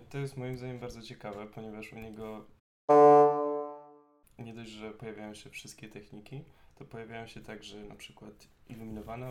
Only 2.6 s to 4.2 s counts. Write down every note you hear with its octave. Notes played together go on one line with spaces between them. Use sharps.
D3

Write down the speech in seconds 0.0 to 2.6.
to jest moim zdaniem bardzo ciekawe, ponieważ u niego